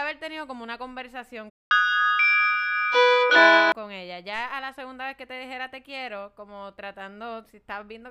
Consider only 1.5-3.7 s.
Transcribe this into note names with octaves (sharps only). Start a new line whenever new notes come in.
D#6 F#6 G#6
D7
B4
G#3 E4 F#6 A6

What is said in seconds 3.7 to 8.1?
con ella. Ya a la segunda vez que te dijera te quiero, como tratando, si estabas viendo